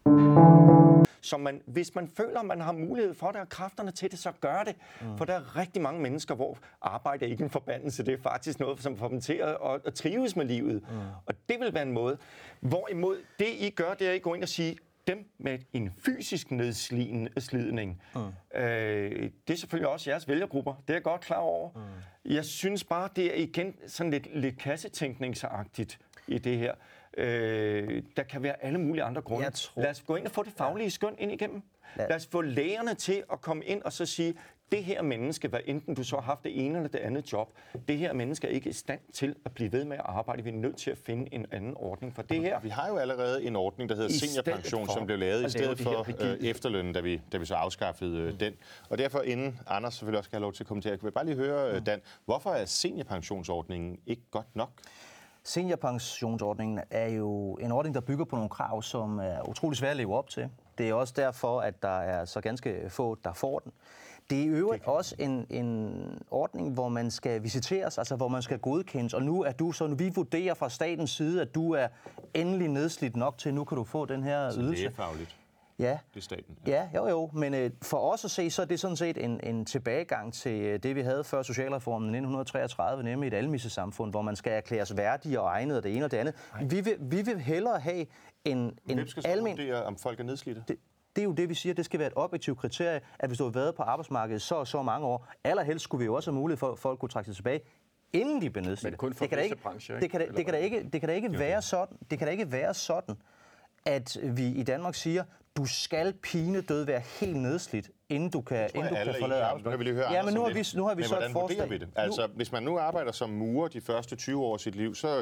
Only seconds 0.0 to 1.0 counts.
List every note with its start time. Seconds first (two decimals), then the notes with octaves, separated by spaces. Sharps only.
0.06 D3
0.36 E3
0.68 E3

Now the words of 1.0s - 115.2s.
Så man, hvis man føler, at man har mulighed for det og kræfterne til det, så gør det. Mm. For der er rigtig mange mennesker, hvor arbejde er ikke en forbandelse. Det er faktisk noget, som får dem til at, at, at trives med livet. Mm. Og det vil være en måde. Hvorimod det, I gør, det er, at I går ind og siger, dem med en fysisk nedslidning, mm. øh, det er selvfølgelig også jeres vælgergrupper. Det er jeg godt klar over. Mm. Jeg synes bare, det er igen sådan lidt, lidt kassetænkningsagtigt i det her. Øh, der kan være alle mulige andre grunde. Jeg tror- Lad os gå ind og få det faglige skøn ind igennem. Lad os få lægerne til at komme ind og så sige, det her menneske, hvad enten du så har haft det ene eller det andet job, det her menneske er ikke i stand til at blive ved med at arbejde. Vi er nødt til at finde en anden ordning for det her. Vi har jo allerede en ordning, der hedder I seniorpension, som blev lavet i stedet for øh, efterlønnen, da vi, da vi så afskaffede øh, den. Og derfor, inden Anders selvfølgelig også skal have lov til at kommentere, kan vi bare lige høre, øh, Dan, hvorfor er seniorpensionsordningen ikke godt nok? Seniorpensionsordningen er jo en ordning, der bygger på nogle krav, som er utrolig svære at leve op til. Det er også derfor, at der er så ganske få, der får den. Det er i øvrigt også en, en ordning, hvor man skal visiteres, altså hvor man skal godkendes. Og nu er du så, nu vi vurderer fra statens side, at du er endelig nedslidt nok til, nu kan du få den her ydelse. Lægefagligt. Ja. Det er staten. Ja, jo jo, men øh, for os at se, så er det sådan set en, en tilbagegang til øh, det, vi havde før socialreformen i 1933, nemlig et almissesamfund, hvor man skal erklæres værdig og egnet og det ene og det andet. Vi vil, vi vil hellere have en, en Hvem skal så almen... vurdere, om folk er nedslidte? Det, det er jo det, vi siger. Det skal være et objektivt kriterie, at hvis du har været på arbejdsmarkedet så og så mange år, allerhelst skulle vi jo også have mulighed for, at folk kunne trække sig tilbage, inden de blev nedslidte. Men kun for det kan da ikke, brancher, ikke? det kan da, det kan da ikke, det kan da ikke være sådan. Det kan da ikke være sådan, at vi i Danmark siger, du skal pine død være helt nedslidt, inden du kan, inden du kan forlade om. Nu kan vi lige høre Ja, men nu har vi, nu har vi Men så et forslag. vi det? Altså, hvis man nu arbejder som murer de første 20 år af sit liv, så